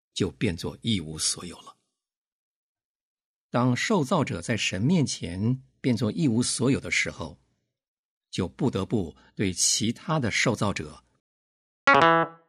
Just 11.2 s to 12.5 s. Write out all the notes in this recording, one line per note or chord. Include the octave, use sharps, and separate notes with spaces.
C#4
C#3
E3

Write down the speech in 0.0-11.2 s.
就变作一无所有了。当受造者在神面前变作一无所有的时候，就不得不对其他的受造者